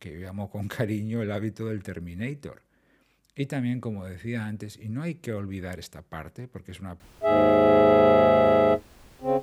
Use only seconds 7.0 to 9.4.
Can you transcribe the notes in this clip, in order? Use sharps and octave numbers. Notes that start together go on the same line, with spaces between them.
D#2 G#2 G#4 E5
C#3 C4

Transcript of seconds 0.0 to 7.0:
que llamo con cariño el hábito del Terminator. Y también, como decía antes, y no hay que olvidar esta parte, porque es una